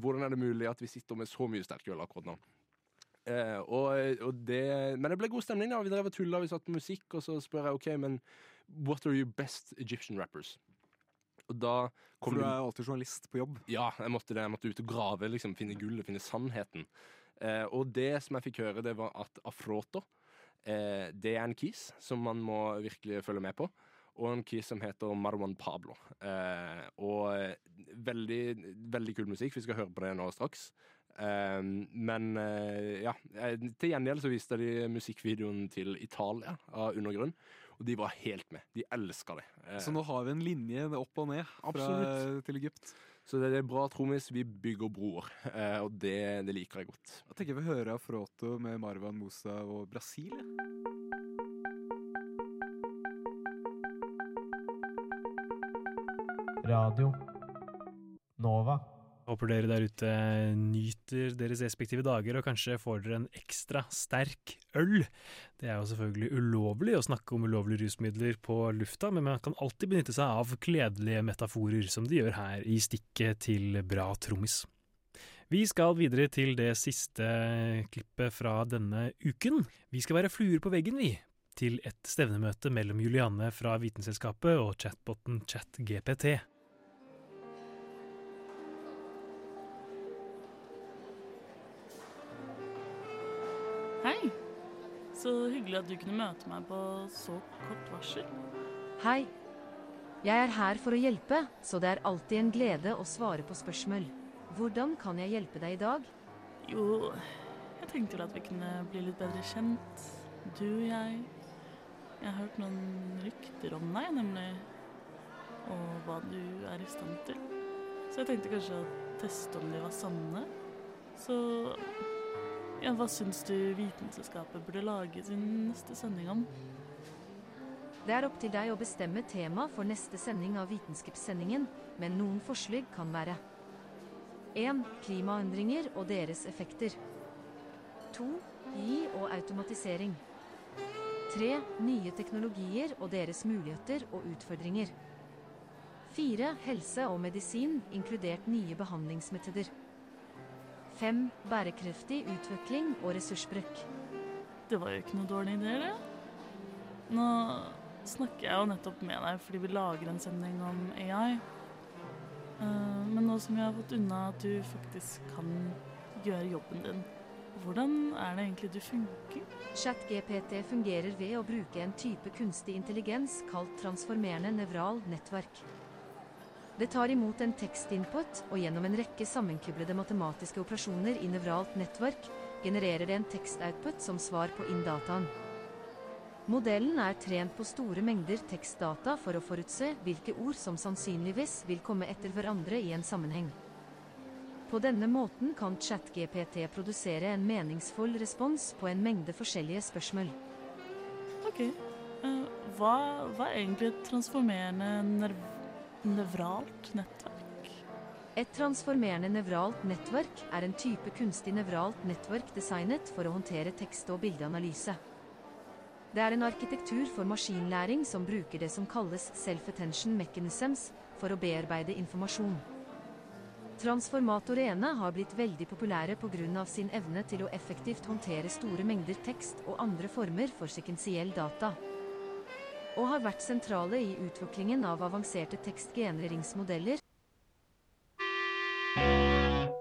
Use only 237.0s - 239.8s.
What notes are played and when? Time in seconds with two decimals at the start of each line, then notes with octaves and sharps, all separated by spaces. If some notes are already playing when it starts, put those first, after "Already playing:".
238.19 F4 G4
238.97 C#2 C#3 B4 F#5